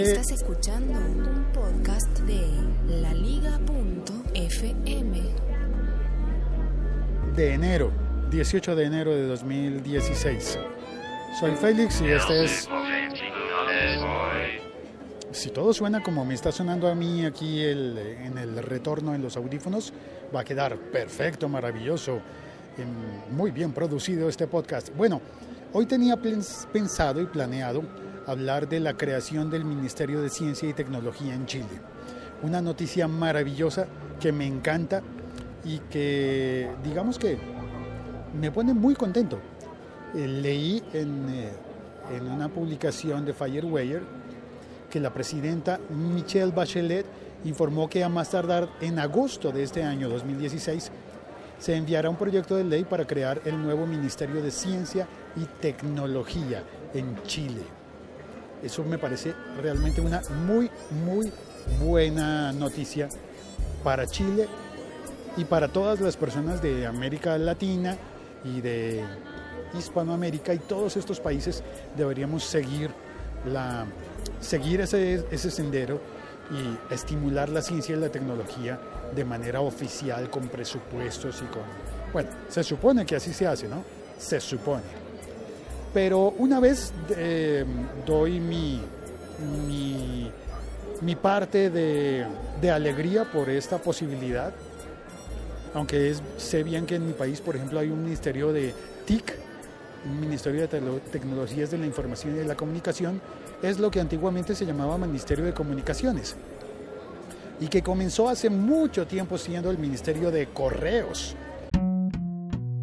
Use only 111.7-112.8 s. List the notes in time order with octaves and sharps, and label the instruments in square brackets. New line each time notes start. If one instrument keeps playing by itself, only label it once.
[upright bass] F#3
F3
B2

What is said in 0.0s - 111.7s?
Estás escuchando un podcast de laliga.fm. de enero, 18 de enero de 2016. Soy Félix y este es... Si todo suena como me está sonando a mí aquí el- en el retorno en los audífonos, va a quedar perfecto, maravilloso, muy bien producido este podcast. Bueno, hoy tenía pens- pensado y planeado hablar de la creación del Ministerio de Ciencia y Tecnología en Chile. Una noticia maravillosa que me encanta y que digamos que me pone muy contento. Eh, leí en, eh, en una publicación de Firewire que la presidenta Michelle Bachelet informó que a más tardar en agosto de este año 2016 se enviará un proyecto de ley para crear el nuevo Ministerio de Ciencia y Tecnología en Chile. Eso me parece realmente una muy, muy buena noticia para Chile y para todas las personas de América Latina y de Hispanoamérica y todos estos países deberíamos seguir, la, seguir ese, ese sendero y estimular la ciencia y la tecnología de manera oficial con presupuestos y con... Bueno, se supone que así se hace, ¿no? Se supone. Pero una vez eh, doy mi, mi, parte de, alegría por esta posibilidad, aunque sé bien que en mi país, por ejemplo, hay un ministerio de TIC, un Ministerio de Tecnologías de la Información y de la Comunicación, es lo que antiguamente se llamaba Ministerio de Comunicaciones y que comenzó hace mucho tiempo siendo el Ministerio de Correos.